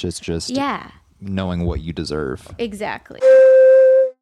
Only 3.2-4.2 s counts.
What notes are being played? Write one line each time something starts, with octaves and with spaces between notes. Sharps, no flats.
C5